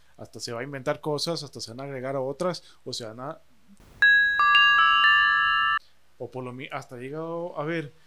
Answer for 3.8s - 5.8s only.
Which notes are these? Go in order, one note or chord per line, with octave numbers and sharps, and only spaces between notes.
G#6
D6
F7
E6
A6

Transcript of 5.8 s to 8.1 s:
o por lo hasta llegado a ver